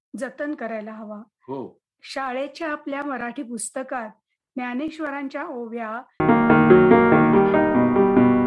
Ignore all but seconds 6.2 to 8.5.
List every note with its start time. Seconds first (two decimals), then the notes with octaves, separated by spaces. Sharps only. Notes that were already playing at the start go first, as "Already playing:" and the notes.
Already playing: D#3 F#3
6.28 A#3
6.50 D#3
6.70 F#3
6.91 A#3
7.12 D#3
7.33 G3
7.54 D#4
7.75 B2
7.96 G3
8.16 B2